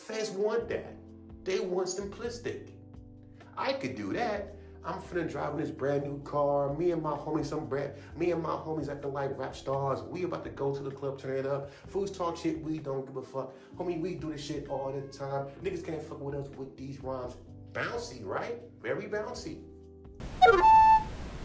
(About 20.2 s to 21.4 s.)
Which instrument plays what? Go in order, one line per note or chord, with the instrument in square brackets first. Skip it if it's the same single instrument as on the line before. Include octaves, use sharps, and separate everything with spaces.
[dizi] F#5
A#4
G4
F4
A5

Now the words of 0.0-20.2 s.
Fans want that. They want simplistic. I could do that. I'm finna drive in this brand new car. Me and my homies, some brand, me and my homies acting like rap stars. We about to go to the club, turn it up. Fools talk shit, we don't give a fuck. Homie, we do this shit all the time. Niggas can't fuck with us with these rhymes. Bouncy, right? Very bouncy.